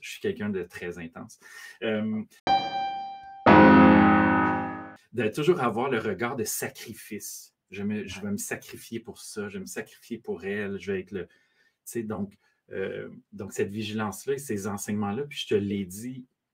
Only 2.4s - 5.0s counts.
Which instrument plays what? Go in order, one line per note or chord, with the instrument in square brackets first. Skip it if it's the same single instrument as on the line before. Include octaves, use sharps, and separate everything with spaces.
[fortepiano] G5
G#1 F2 G#2